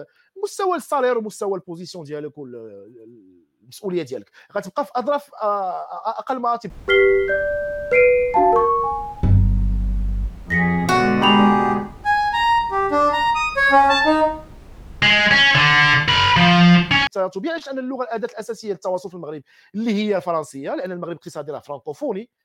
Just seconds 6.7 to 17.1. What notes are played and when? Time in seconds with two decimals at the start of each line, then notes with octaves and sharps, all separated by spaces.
6.88 G4 B4 F6 B6 C7 G7
7.28 D5 G6
7.91 B4 C7 D7 D#7
8.34 D4 F#4 F5 A5
8.53 A#4 C#6
8.84 G#5
9.23 G1 F#3
10.50 F2 G#4 A#6 B6 C#7
10.89 B2 D3 G#3 F#4
11.21 G4 G#4 A#5 B5 F7
12.05 G#5
12.33 A#5
12.71 G4
12.91 D4
13.13 A#5
13.35 D#6
13.57 C#5
13.71 C#4
13.89 A5
14.06 D#4
15.02 G#3
15.31 C#4
15.55 D3
16.08 A#4 B5
16.37 F3
16.91 C#4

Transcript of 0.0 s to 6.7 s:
المستوى ال salaire ومستوى ال position ديالك المسؤولية ديالك. غتبقى في اظرف أقل مراتب.